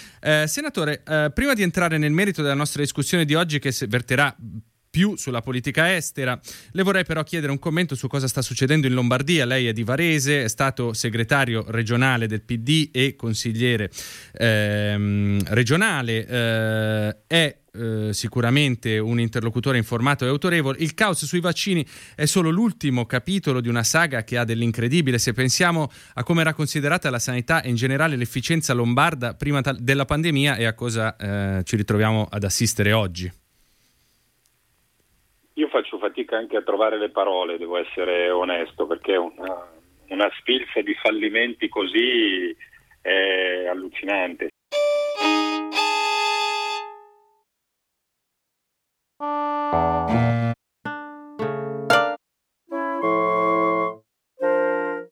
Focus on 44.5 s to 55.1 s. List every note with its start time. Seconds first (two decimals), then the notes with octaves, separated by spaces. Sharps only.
44.72 D5
45.17 D#4 G#4
45.72 G#4 A5
49.21 D4
49.73 E2
50.08 A#2
50.85 D4
51.39 C#3 A3
51.90 D4 A#4 D5 F5
52.70 C#4 E4
53.02 A2 F3 E4 C6 C#6
54.40 F3 D4 A#4 C5